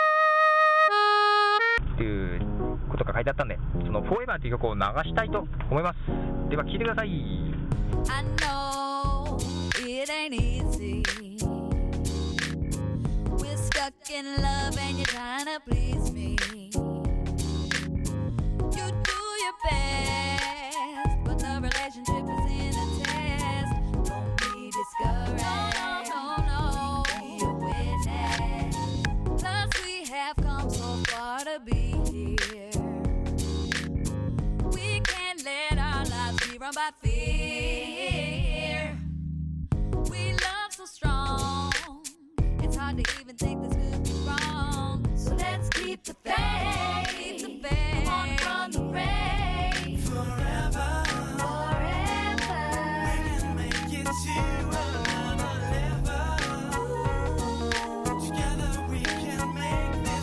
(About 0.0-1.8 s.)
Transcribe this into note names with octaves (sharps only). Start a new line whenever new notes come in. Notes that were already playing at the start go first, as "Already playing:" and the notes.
Already playing: D#5
G#4
A#4